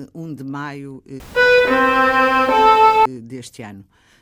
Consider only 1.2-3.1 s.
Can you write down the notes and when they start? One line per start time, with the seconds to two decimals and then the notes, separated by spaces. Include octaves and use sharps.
1.36 B4
1.68 C4
2.52 A4